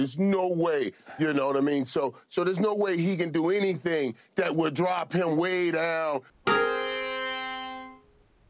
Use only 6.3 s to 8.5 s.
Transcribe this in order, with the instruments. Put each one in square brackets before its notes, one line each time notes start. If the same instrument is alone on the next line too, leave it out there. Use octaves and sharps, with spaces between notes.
[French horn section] C4 [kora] G#4 [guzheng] A#4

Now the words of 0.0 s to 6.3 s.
There's no way, you know what I mean? So so there's no way he can do anything that would drop him way down